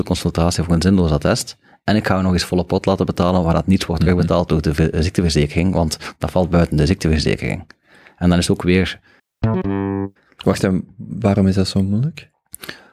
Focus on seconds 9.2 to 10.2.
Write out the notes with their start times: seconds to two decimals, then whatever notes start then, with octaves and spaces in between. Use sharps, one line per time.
9.43 A2
9.54 F#3
9.64 G2